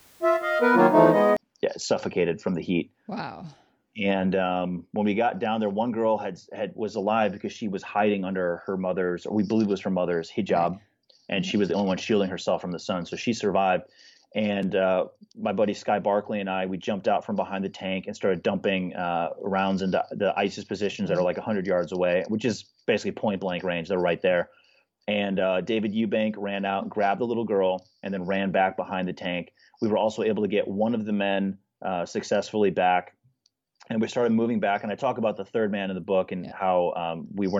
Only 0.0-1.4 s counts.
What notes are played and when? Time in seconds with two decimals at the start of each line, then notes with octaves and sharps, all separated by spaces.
0.23 F4 E5
0.42 D#5 F5
0.61 B3 A#4 B4
0.75 D#3 F#3 A#3 F4
0.92 E2 F3 A3 D#4
1.13 G#3 B3 D#5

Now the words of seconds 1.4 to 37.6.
yeah, suffocated from the heat. Wow. And um, when we got down there, one girl had had was alive because she was hiding under her mother's, or we believe it was her mother's hijab, and she was the only one shielding herself from the sun, so she survived. And uh, my buddy Sky Barkley and I, we jumped out from behind the tank and started dumping uh, rounds into the ISIS positions that are like 100 yards away, which is basically point blank range. They're right there. And uh, David Eubank ran out, grabbed the little girl, and then ran back behind the tank. We were also able to get one of the men uh, successfully back and we started moving back. And I talk about the third man in the book and how um, we were